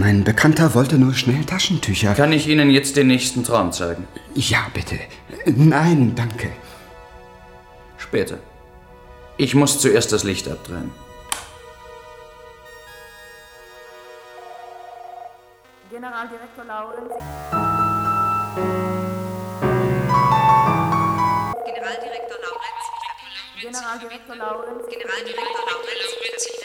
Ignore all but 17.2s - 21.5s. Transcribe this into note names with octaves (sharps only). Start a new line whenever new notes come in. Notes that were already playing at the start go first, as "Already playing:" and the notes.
Already playing: D2
G#2 E3 E6
E6
E6
G#2 F#3
C#2 B2 F#3
B5
C#6
A5
C#6
G#2 E3 D6
C#6
B5